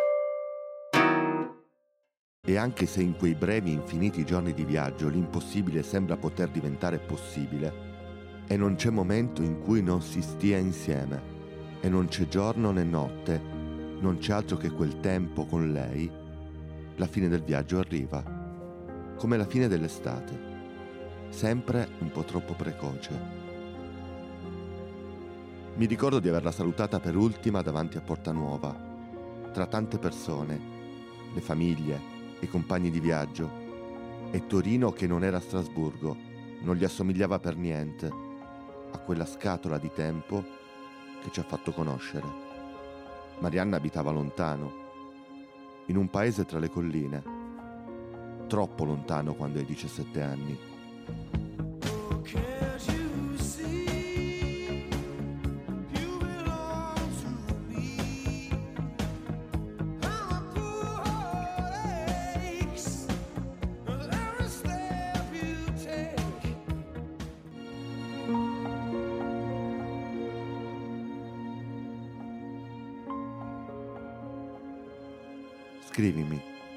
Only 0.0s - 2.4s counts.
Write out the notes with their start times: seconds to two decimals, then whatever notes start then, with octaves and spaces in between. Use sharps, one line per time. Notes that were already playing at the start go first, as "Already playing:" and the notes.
Already playing: C5 D5
0.93 D#3 F#3 B3 E4